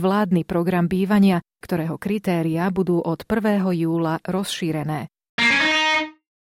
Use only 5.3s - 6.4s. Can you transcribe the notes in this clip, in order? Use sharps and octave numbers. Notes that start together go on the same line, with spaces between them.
A#3
C#4
D#4
D#4